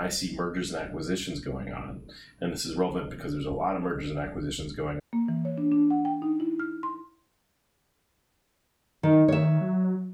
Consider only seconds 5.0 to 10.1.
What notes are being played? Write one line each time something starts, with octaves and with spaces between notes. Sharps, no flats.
A#3
E3
C#5
D4
D4
F#5
G5
D#4
E4
F6
C6
D#3
D#3 C#5 E5
F#3